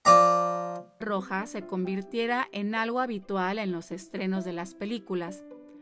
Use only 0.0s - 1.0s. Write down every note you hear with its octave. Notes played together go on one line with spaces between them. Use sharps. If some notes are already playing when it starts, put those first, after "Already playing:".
F3 D5 A#5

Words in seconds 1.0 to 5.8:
roja se convirtiera en algo habitual en los estrenos de las películas.